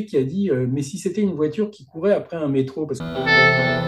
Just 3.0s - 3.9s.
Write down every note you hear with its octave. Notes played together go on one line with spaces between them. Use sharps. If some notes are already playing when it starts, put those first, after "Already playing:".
Already playing: E2
C3
A4
C3
E2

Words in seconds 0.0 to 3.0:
qui a dit, euh, mais si c'était une voiture qui courait après un métro, parce